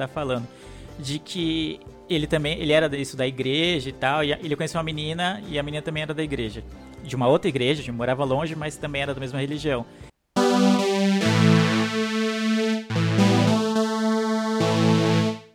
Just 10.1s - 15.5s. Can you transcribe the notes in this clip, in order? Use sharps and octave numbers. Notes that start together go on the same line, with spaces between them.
G3 B3
G3
A2 E3 A3
A2
E3
G3 B3
A3
A3
A2 E3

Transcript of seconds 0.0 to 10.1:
tá falando. De que ele também, ele era isso da igreja e tal, e ele conheceu uma menina e a menina também era da igreja. De uma outra igreja, de morava longe, mas também era da mesma religião.